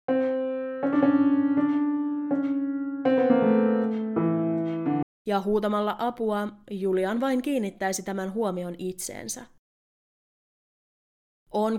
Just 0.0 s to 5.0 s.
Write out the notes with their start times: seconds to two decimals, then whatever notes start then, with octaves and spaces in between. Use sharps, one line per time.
0.08 C4
0.83 C#4
0.92 D4
1.02 C#4
1.57 D4
2.31 C#4
3.05 C4
3.17 B3
3.30 A#3
3.42 A3
4.16 E3
4.86 D3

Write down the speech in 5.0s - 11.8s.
ja huutamalla apua Julian vain kiinnittäisi tämän huomion itseensä. On